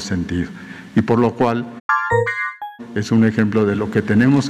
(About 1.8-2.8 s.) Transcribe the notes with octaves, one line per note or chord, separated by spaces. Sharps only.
A5 C6 D6 F6 G#6 A6
A2 A#4 B4 A#5 A#6
C6 D6 F#6 G#6 A#6 C7
G#5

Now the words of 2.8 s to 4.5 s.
es un ejemplo de lo que tenemos